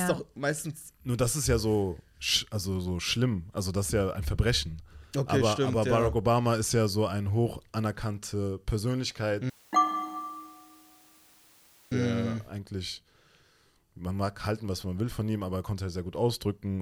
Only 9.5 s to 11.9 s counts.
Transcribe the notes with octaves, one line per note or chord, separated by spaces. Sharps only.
D#4 F#5 D6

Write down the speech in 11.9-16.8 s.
der eigentlich, man mag halten, was man will von ihm, aber er konnte halt sehr gut ausdrücken